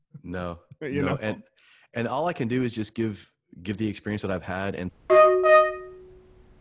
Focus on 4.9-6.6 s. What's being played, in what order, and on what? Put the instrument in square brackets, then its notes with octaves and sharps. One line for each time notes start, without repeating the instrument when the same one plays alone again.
[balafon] F#4 [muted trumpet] D#5
[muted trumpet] D#5